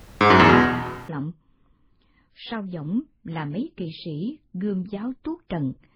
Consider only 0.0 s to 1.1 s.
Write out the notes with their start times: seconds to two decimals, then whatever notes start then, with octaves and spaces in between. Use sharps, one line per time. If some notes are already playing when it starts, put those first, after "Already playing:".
0.21 G#2
0.30 F#2
0.40 E2
0.49 B2